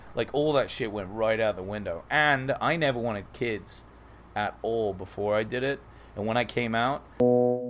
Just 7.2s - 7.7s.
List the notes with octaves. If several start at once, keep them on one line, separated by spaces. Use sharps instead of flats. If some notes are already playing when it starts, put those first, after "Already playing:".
Already playing: B2